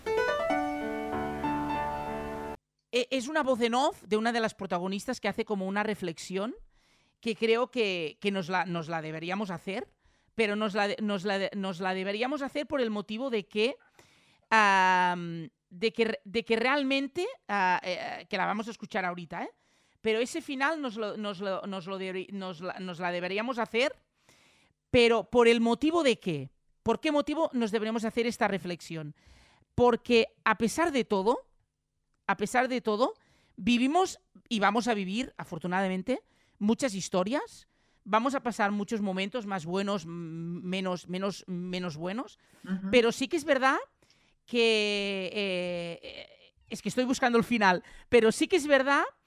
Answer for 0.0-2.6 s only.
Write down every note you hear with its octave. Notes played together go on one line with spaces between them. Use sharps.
A4
B4
D5
E5
D4 F#5
A3
D2
D3 A5
A5
D4
A3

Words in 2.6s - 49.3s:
E, es una voz en off de una de las protagonistas que hace como una reflexión que creo que, que nos, la, nos la deberíamos hacer pero nos la, nos la, deberíamos hacer por el motivo de que, de que, de que realmente, ah, eh, que la vamos a escuchar ahorita, ¿eh? pero ese final nos, lo, nos, lo, nos, lo nos, la, nos la deberíamos hacer, pero por el motivo de qué. ¿Por qué motivo nos deberíamos hacer esta reflexión? Porque a pesar de todo, a pesar de todo, vivimos y vamos a vivir, afortunadamente, muchas historias, vamos a pasar muchos momentos más buenos, menos, menos, menos buenos, pero sí que es verdad que eh, es que estoy buscando el final, pero sí que es verdad,